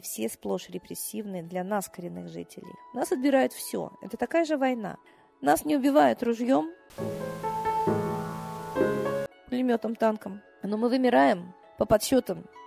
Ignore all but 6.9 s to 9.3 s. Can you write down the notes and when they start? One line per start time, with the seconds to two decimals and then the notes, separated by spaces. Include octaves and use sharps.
6.98 A2 E3 G#3 C#5
7.20 C5
7.43 A4
7.65 A4
7.87 A2 E3 G#3
8.76 C#3 G#3 C5
9.05 C#5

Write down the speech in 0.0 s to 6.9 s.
все сплошь репрессивные для нас, коренных жителей. Нас отбирают все. Это такая же война. Нас не убивают ружьем,